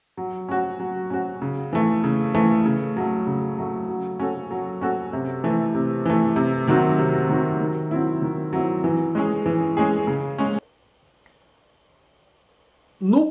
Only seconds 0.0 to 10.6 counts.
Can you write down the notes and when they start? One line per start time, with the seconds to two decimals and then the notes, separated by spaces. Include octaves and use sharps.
0.17 F#3
0.49 C#4 F#4
0.80 F#3
1.10 C#4 F#4
1.42 C#3
1.73 E3 A3
2.04 C#3
2.34 E3 A3
2.66 C#3
2.97 F#3 A3
3.27 C#3
3.58 F#3 A3
3.89 F#3
4.19 C#4 F#4 A4
4.51 F#3
4.81 C#4 F#4 A4
5.13 C3
5.44 E3 A3
5.75 C3
6.06 E3 A3
6.36 C3
6.68 D#3 F#3 C4 F#4
6.98 C3
7.29 D#3 F#3 C4 F#4
7.61 D#3
7.91 F#3 C4 E4
8.22 D#3
8.53 F#3 C4 E4
8.84 E3
9.15 G#3 C#4 G#4
9.46 E3
9.77 G#3 C#4 G#4
10.07 C#3
10.38 G#3 C#4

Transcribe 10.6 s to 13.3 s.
No